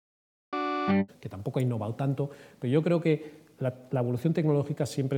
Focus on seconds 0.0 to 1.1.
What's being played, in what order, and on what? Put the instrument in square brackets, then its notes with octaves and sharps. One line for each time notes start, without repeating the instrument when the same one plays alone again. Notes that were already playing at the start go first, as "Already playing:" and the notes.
[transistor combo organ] D4 F#4 D6
[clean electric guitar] G2 G3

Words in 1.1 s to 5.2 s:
que tampoco ha innovado tanto, pero yo creo que la, la, evolución tecnológica siempre